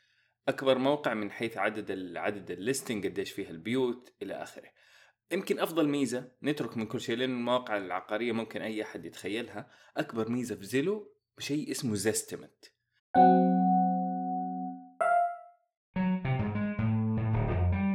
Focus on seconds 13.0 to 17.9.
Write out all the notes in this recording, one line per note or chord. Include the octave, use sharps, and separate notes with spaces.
F#3 C4 F#5
E5 F5
F#3
C3
G#2
G#3
A2
A2
D1
F2
G3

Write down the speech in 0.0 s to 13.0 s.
أكبر موقع من حيث عدد عدد ال listing قديش فيها البيوت إلى آخره. يمكن أفضل ميزة نترك من كل شيء لأن المواقع العقارية ممكن أي أحد يتخيلها. أكبر ميزة في Zillow شيء اسمه Zestimate